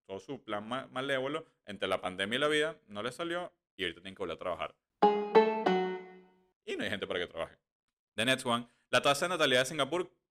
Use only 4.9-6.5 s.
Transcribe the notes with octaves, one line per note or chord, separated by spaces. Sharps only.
G#3 G#4
A3 A4
F#3 F#4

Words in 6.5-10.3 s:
Y no hay gente para que trabaje. The next one. La tasa de natalidad de Singapur